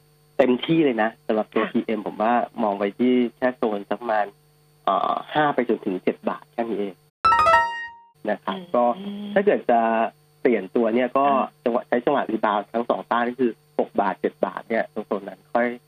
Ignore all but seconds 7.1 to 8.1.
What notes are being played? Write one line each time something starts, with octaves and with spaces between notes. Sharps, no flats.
E6
A#5
D#6
E5
A#5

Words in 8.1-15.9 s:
นะครับก็อืมถ้าเกิดจะ เปลี่ยนตัวเนี่ยก็อ่าจังหวะใช้จังหวะรีบาวด์ทั้งสองต้านก็คือ6บาท7บาทเนี่ยตรงโซนนั้นค่อย